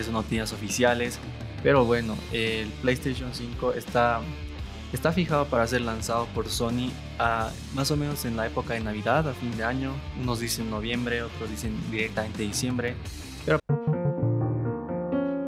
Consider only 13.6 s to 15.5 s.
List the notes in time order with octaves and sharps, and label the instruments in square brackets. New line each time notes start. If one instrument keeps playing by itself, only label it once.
[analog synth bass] D3 [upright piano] A#3
[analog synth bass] D#3
[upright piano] F3
[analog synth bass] D3
[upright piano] D3
[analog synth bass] A#2
[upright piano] D#2
A#3
F3
C#4